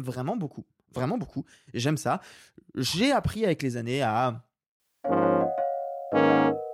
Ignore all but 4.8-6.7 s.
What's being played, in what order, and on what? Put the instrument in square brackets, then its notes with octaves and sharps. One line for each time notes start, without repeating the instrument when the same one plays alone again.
[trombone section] G#2 F3 A#3 C#4 [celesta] C#5 F5
[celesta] C#5 F5
D#5 F#5
C#5 F5
[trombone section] G#2 D#3 A#3 C#4 [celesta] B4 D#5
[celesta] D#5 F#5
A#4